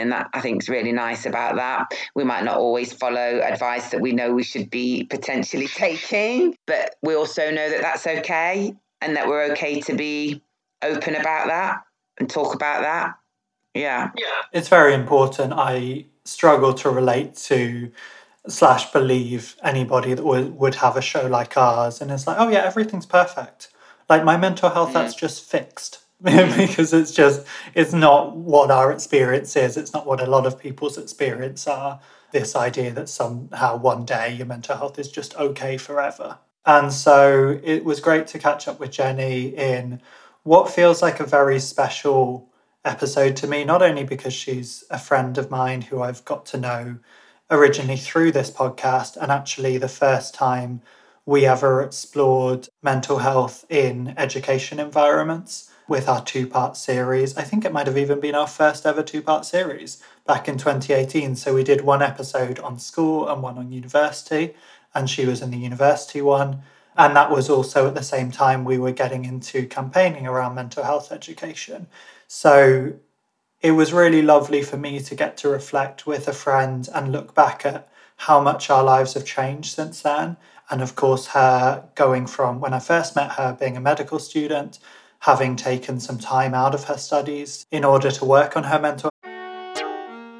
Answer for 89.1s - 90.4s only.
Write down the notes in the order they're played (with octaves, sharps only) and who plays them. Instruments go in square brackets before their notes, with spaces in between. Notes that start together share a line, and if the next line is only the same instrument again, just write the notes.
[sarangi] A3 [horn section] F#4
[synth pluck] D#4 G#4 A#4 [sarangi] G4
[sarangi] A#3